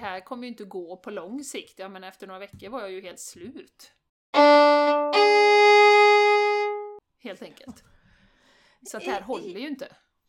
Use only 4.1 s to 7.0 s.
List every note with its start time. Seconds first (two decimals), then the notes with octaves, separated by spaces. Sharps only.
4.34 D4
5.13 G#4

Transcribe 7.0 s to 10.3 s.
Helt enkelt. Så att det här håller ju inte.